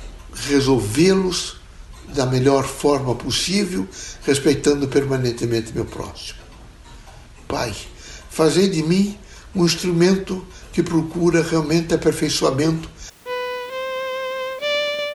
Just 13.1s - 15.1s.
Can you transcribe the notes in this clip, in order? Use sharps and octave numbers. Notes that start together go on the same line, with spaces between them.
B4
C5
D5